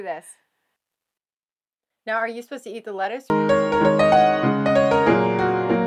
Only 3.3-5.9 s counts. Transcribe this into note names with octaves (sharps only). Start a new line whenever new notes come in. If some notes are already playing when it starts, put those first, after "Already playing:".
Already playing: D#3 G#3 A#4
C#5
A#4
D#3 G#3 C#5
D#5
F#5
C#3 G#3
D#5
C#5
A#4
A#2 F#3 A#3 G#4
F#4
F#3 A#3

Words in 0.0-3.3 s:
this. Now, are you supposed to eat the lettuce,